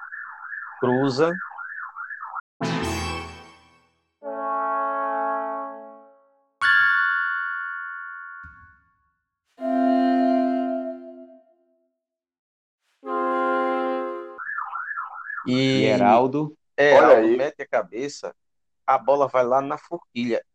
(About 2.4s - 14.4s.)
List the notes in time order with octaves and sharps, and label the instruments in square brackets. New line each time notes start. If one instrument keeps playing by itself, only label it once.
[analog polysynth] B2 D#3 E3 A3 B3 C4
E2 G5 C#6 G6 E7
[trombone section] A3 C#4
[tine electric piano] C#6 F6 F#6 G#6 A6
[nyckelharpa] C4 F4 [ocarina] E5
[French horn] C4 [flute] F4 [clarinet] G#4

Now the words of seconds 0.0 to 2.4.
cruza